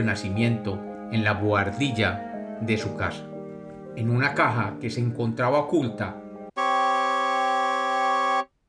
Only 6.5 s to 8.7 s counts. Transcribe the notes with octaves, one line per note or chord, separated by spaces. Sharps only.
C4 G4 C#5 C#6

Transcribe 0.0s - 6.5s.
nacimiento en la buhardilla de su casa, en una caja que se encontraba oculta